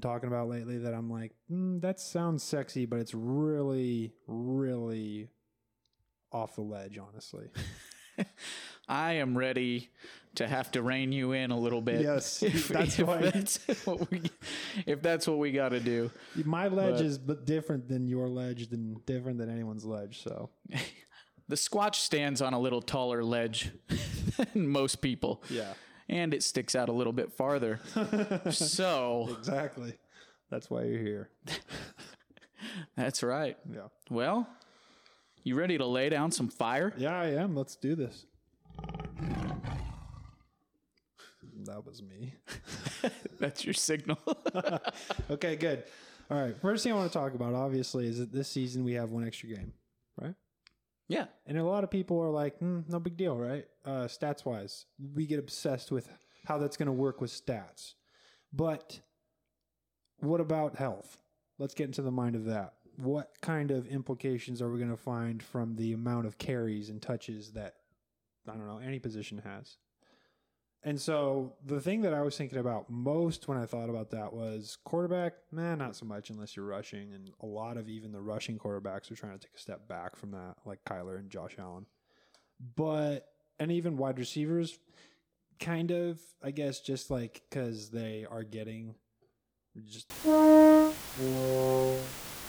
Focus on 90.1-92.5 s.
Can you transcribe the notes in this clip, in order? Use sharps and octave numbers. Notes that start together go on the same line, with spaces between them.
D#4
C3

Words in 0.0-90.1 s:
talking about lately. That I'm like, mm, that sounds sexy, but it's really, really off the ledge. Honestly, I am ready to have to rein you in a little bit. Yes, that's why- That's what we, if that's what we got to do. my ledge But- is but different than your ledge, than different than anyone's ledge. So The Squatch stands on a little taller ledge than most people. yeah, And it sticks out a little bit farther. so exactly. That's why you're here. that's right. Yeah. Well, you ready to lay down some fire? Yeah, I am. Let's do this. That was me. That's your signal. Okay, good. All right. First thing I want to talk about, obviously, is that this season we have one extra game, right? yeah. And a lot of people are like, mm, no big deal, right? Uh, stats wise, we get obsessed with how that's going to work with stats. But what about health? Let's get into the mind of that. What kind of implications are we going to find from the amount of carries and touches that, I don't know, any position has? And so the thing that I was thinking about most when I thought about that was quarterback, man, not so much unless you're rushing. And a lot of even the rushing quarterbacks are trying to take a step back from that, like Kyler and Josh Allen. But, and even wide receivers, kind of, I guess, just like because they are getting, just